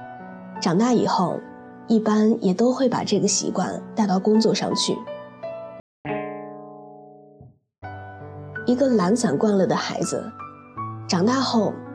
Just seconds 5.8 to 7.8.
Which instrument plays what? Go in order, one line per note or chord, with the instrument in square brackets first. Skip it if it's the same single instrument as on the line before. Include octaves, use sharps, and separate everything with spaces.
[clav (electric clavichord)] D3 G#3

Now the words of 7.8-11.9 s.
一个懒散惯了的孩子，长大后